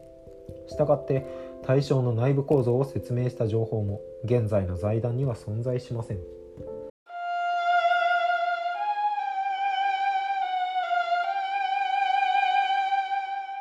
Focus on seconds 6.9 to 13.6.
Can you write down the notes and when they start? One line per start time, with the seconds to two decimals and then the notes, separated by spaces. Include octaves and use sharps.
7.12 F5
8.77 G#5
9.18 G5
10.42 F#5
10.82 F5
11.24 G5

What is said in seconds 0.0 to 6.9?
したがって対象の内部構造を説明した情報も現在の財団には存在しません。